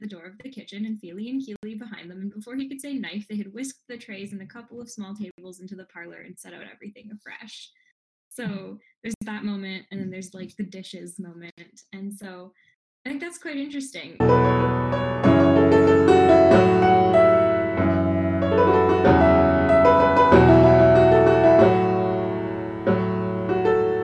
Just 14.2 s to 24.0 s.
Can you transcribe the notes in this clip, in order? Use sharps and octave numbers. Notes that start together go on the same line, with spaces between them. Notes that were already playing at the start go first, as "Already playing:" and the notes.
Already playing: E2 B2 F#3 F#4 A4
B4
C#5
B4
C#5
F#2 C#3 E3 C#5
C#5
A4
A4
A4
F#4
E4
A2 F#3 F#4
F#5
E5
F#2 E3
C#5
A4
B4
F#4
A4
F#4
E2 C#3 F#3 F#4
E5
E5
B4
B4
B4
E2 B2 F#3 F#4
E4
E4
E4
F#4
A4
F#4
E4
A2 F#3 F#4
A2 F#3
F#4
A4